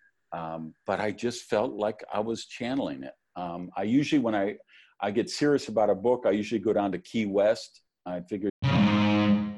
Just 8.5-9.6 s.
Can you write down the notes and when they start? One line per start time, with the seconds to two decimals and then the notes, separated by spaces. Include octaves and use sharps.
8.63 C#3
8.71 F2
8.78 G#2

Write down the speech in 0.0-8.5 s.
Um, but I just felt like I was channeling it. Um, I usually, when I, I get serious about a book, I usually go down to Key West I figure,